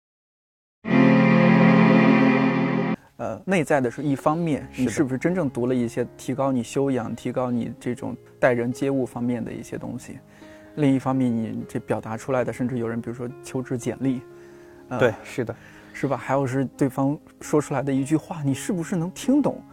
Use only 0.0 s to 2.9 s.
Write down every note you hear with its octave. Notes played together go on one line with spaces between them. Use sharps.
C#3 F3 A3 C4 G4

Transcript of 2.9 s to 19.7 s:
呃，内在的是一方面，你是不是真正读了一些提高你修养、提高你这种待人接物方面的一些东西？另一方面，你这表达出来的，甚至有人比如说求职简历，呃、对，，是的，是吧？还有是对方说出来的一句话，你是不是能听懂？